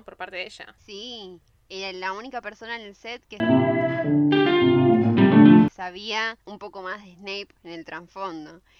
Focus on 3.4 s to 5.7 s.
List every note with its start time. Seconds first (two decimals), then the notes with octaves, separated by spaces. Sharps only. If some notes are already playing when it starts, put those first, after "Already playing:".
Already playing: A#2 E4
3.49 C3
4.04 D3
4.32 G4
4.46 F4
4.61 C3
4.75 C3
4.89 A2
5.03 A#2
5.18 C3 G3
5.32 D3 A3
5.45 F3 A3